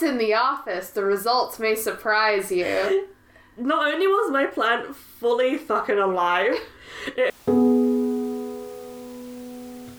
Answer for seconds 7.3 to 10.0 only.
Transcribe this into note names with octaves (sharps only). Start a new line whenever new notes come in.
B3 G#4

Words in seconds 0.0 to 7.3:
in the office? The results may surprise you. Not only was my plant fully fucking alive, it